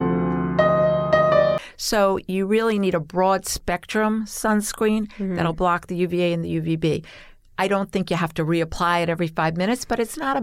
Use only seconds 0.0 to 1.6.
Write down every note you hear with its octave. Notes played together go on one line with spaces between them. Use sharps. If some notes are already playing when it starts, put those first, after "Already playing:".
Already playing: D2 C3 F3 A3 F#5
D#5
D#5
D5